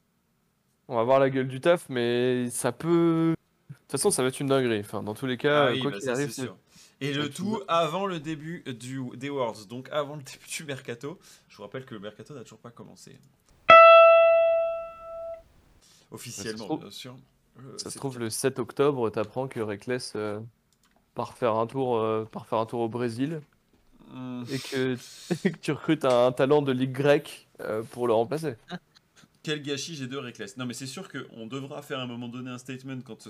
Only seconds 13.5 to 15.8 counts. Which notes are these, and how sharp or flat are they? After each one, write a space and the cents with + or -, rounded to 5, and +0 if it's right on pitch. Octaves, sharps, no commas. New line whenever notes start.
E5 +15